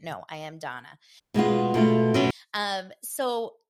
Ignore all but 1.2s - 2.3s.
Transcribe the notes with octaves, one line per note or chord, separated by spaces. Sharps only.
B2 G#3 B3 F4
B2 A3 F4
B2 F#3 C#4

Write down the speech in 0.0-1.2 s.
No, I am Donna.